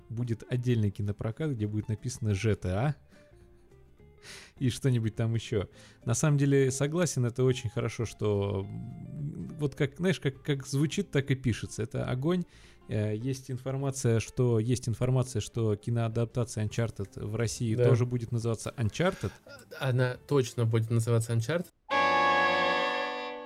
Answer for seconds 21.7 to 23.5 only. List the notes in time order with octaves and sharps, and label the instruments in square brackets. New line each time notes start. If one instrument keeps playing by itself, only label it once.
[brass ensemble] F#2 F3 G#5 [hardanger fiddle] B3 D4 [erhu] C#5